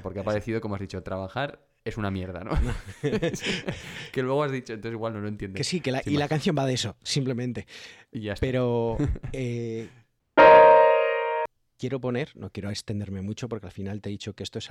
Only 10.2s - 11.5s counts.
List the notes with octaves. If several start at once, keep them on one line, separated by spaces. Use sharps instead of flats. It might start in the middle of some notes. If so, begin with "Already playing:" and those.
A#4 C5 C#5 D#5 A#5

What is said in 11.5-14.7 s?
quiero poner, no quiero extenderme mucho porque al final te he dicho que esto es